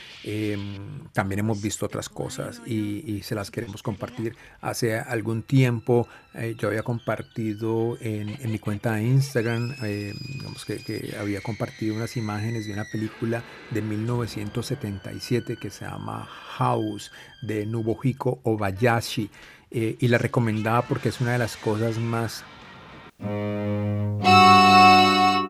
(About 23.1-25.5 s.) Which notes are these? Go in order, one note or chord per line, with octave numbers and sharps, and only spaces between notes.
G#2
G2 F#4 E6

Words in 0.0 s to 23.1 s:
Em, también hemos visto otras cosas y, se las queremos compartir. Hace algún tiempo eh, yo había compartido en, mi cuenta de Instagram, eh, digamos que, había compartido unas imágenes de una película de 1977 que se llama House de Nobuhiko Obayashi eh, y la recomendaba porque es una de las cosas más